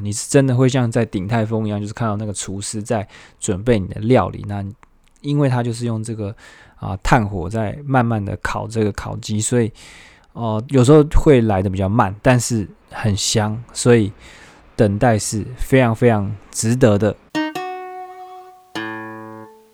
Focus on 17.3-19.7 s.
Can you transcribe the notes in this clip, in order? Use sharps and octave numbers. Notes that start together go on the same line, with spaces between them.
D#4
F#4
A2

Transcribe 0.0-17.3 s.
你是真的会像在鼎泰丰一样，就是看到那个厨师在准备你的料理。那因为它就是用这个啊炭火在慢慢的烤这个烤鸡，所以哦有时候会来的比较慢，但是很香，所以等待是非常非常值得的。